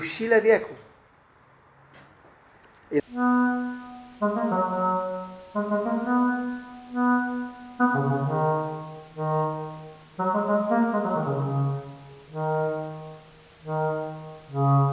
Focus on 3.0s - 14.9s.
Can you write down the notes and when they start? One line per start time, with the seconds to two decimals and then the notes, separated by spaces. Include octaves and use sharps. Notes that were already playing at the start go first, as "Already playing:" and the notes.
3.10 B3
4.22 G#3
4.36 A#3
4.51 F#3
4.66 F#3
5.55 G#3
5.71 G#3
5.85 A#3
6.01 B3
6.90 B3
7.80 B3
7.94 C#3
8.10 C#3
8.24 D#3
9.14 D#3
10.19 F#3
10.34 G#3
10.48 G#3
10.70 A#3
10.93 G#3
11.05 F#3
11.16 D#3
11.26 C#3
11.38 C#3
12.27 D#3
13.62 D#3
14.51 C#3